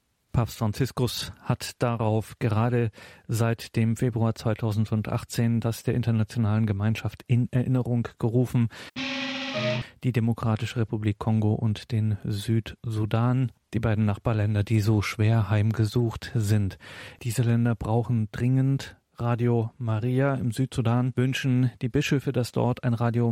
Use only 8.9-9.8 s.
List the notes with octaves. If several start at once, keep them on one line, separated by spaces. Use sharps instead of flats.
C4 C#4
B1 A3 D#5